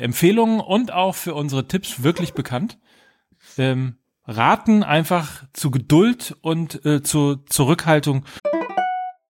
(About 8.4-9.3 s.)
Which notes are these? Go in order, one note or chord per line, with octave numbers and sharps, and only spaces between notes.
D5
E4
B4
G4
F#5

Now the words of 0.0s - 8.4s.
Empfehlungen und auch für unsere Tipps wirklich bekannt. Ähm, raten einfach zu Geduld und äh, zu Zurückhaltung